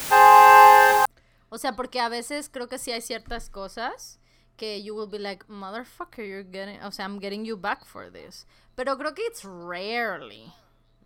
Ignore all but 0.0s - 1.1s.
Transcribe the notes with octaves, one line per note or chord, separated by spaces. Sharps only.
G#4 C5 G5 A5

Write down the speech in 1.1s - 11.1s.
O sea, porque a veces creo que sí hay ciertas cosas que you will be like, motherfucker, you're getting. O sea, I'm getting you back for this. Pero creo que it's rarely.